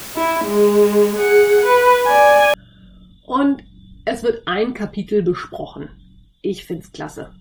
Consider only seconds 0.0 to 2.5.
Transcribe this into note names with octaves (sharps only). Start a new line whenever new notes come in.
E4
G#3
G#4 F#5
B4
D5 G#5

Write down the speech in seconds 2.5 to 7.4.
Und es wird ein Kapitel besprochen. Ich find's klasse.